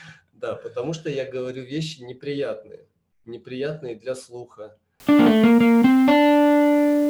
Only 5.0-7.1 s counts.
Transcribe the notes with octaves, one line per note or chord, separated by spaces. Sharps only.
D4
A#3
A3
A#3
A#3
C4
D4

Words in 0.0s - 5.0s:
Да, потому что я говорю вещи неприятные, неприятные для слуха.